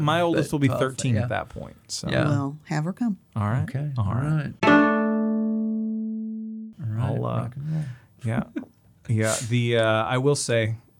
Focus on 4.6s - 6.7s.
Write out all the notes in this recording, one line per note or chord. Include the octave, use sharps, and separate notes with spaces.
A3 D4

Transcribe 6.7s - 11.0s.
All right. I'll, uh, Rock and roll. Yeah. Yeah. The uh, I will say